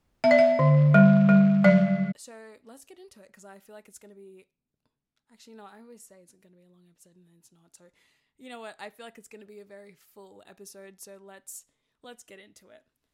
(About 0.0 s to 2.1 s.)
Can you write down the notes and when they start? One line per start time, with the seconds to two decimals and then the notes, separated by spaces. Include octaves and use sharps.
0.24 B3 E5
0.31 D5
0.39 E5
0.59 D3
0.94 G3
1.29 G3
1.64 F#3 D5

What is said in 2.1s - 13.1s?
so let's get into it because I feel like it's going to be actually no, I always say it's going to be a long episode and then it's not. So you know what? I feel like it's going to be a very full episode, so let's let's get into it.